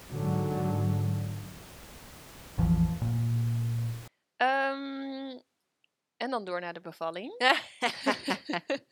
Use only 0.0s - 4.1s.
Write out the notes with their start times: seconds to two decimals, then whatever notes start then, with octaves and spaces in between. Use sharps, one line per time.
0.10 G#2 D3 F#3
2.58 A1 E2 E3 F3
3.02 A#2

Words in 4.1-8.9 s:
Ehm, en dan door naar de bevalling.